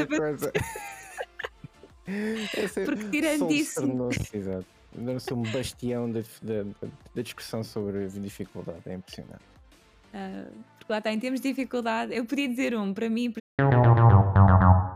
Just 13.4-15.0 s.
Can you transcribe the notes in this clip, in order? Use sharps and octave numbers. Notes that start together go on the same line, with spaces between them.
C#3
B2
A#2
A#2
G2
G2
F#2
F#2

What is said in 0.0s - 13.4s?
a fazer. coisa. É Porque tirando isso- tornou-se, exato. Tornou-se um bastião da, da, discussão sobre dificuldade. É impressionante. Ah, porque lá está, em termos de dificuldade, eu podia dizer um, para mim, por